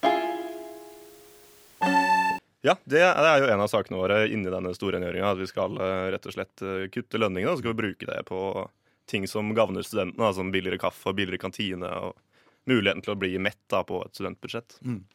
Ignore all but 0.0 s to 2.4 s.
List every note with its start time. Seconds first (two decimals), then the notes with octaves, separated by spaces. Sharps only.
0.03 E4 F4 G#4
1.82 F#3 C#4 A5